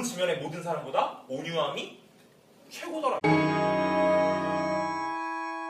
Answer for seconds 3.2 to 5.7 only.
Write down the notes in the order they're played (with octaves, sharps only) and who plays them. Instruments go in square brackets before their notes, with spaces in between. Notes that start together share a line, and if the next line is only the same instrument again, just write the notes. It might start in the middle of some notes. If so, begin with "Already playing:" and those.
[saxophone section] F#2 D#5 [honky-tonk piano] D#3 G#4 C#7 [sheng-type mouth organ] E4 G#5 C#6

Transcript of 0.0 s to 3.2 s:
지면의 모든 사람보다 온유함이 최고더라